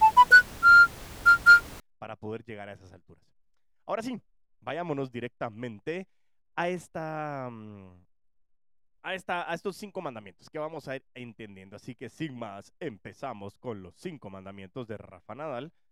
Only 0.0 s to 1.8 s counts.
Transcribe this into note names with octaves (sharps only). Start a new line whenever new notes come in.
A5
B5
F#6
F6
F6
F6